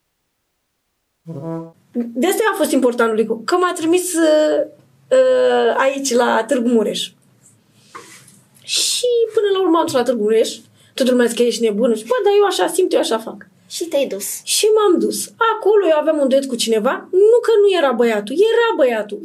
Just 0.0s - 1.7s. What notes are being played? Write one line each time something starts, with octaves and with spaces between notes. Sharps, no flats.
E3
C#3
E3